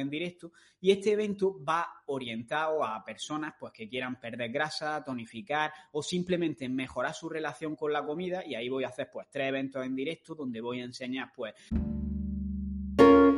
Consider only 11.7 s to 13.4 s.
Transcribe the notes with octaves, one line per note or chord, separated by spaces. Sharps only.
D2 G3
C#4 F4 A#4